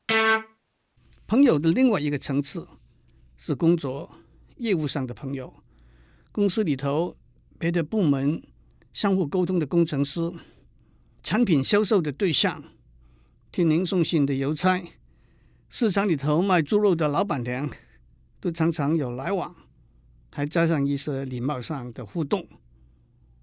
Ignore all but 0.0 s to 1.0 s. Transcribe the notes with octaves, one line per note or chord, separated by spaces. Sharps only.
A3